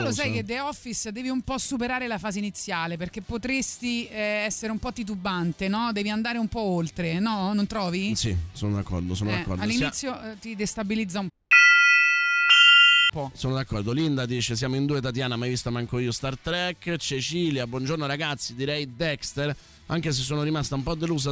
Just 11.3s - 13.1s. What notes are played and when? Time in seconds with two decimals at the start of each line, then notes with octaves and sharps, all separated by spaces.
11.51 F6 B6 D#7 E7
12.49 F6 F7 G7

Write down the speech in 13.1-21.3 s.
po'. Sono d'accordo. Linda dice: Siamo in due, Tatiana, mai vista manco io Star Trek. Cecilia, buongiorno ragazzi, direi Dexter. Anche se sono rimasta un po' delusa